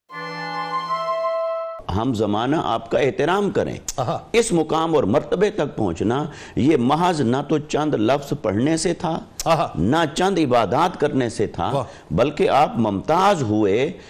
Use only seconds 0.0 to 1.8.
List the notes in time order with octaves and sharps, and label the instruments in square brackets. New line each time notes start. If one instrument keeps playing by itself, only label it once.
[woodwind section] E3 D4 [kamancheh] C6
[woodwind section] E5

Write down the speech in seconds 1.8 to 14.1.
ہم زمانہ آپ کا احترام کریں۔ اس مقام اور مرتبے تک پہنچنا یہ محض نہ تو چند لفظ پڑھنے سے تھا نہ چند عبادات کرنے سے تھا بلکہ آپ ممتاز ہوئے